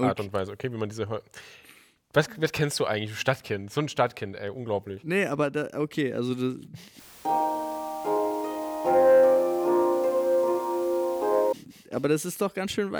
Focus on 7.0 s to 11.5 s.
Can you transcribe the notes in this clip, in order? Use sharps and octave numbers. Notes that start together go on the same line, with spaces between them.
A#3 D#4 G5
G#3 D#4 F5
D#5
F3 C4 F4
D5
A#3 D4 F4
C5
A#3 F4
G#3 D#4 C5